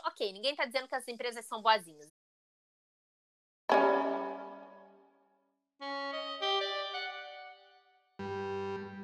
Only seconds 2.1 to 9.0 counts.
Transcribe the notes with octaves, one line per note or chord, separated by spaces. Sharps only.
G3 C#4 E4
C#4
D#5
G4
D5
F#5
G2 G3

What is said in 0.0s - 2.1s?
Ok, ninguém está dizendo que as empresas são boazinhas.